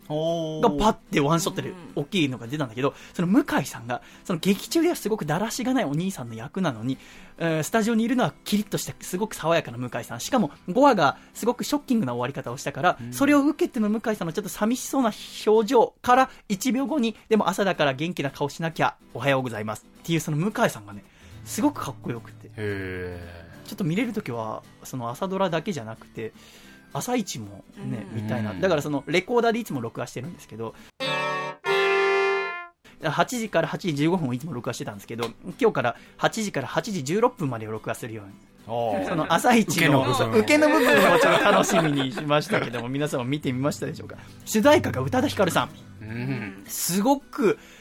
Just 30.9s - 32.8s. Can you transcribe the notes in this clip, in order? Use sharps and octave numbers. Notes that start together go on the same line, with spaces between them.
D3 F#3 C4
F3 A3 F4 G4 A#4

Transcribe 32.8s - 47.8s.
8時から8時15分をいつも録画してたんですけど、今日から8時から8時16分までを録画するように。その朝一の受けの部分をちょっと楽しみにしましたけども、 皆さんも見てみましたでしょうか？主題歌が宇多田ヒカルさん。うん。すごく